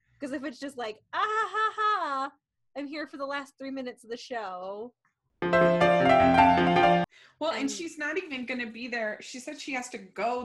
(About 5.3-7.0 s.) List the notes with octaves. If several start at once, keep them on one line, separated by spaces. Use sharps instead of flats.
F3
C5 E5
F3
F3 D5 F5
C3
F5
E5 G5
F2
G5
F2 F5 A5
F3
F5
F3 G5
D5 F5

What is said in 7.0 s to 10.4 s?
Well and and- she's not even gonna be there she said she has to go